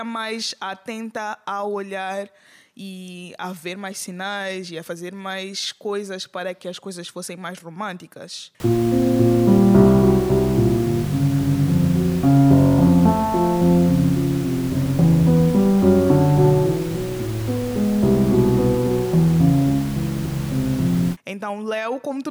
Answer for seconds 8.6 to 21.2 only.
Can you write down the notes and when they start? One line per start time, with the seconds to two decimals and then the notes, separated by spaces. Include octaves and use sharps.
8.64 A#2
8.91 C4
9.19 A#2
9.47 G3
9.74 C2
10.02 F#3
10.30 C2
10.57 A#2
10.85 G1
11.13 C#3
11.40 G1
11.67 F2
11.95 F#3
12.23 C#3
12.50 F#1
12.78 F2
13.05 A3
13.34 F3
13.61 F2
13.88 C#3
14.16 F3
14.44 C3
14.72 F#1
14.99 E2
15.27 B3
15.54 G3
15.82 F#2
16.10 D3
16.37 B1
16.65 E3
16.93 B1
17.20 A2
17.48 B3
17.76 G#3
18.03 C2
18.31 B2
18.58 B3
18.86 F#3
19.13 E2
19.40 C#3
19.68 C#2
19.96 E3
20.24 C#2
20.51 C3
20.79 A#1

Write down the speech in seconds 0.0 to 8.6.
mais atenta a olhar e a ver mais sinais e a fazer mais coisas para que as coisas fossem mais românticas.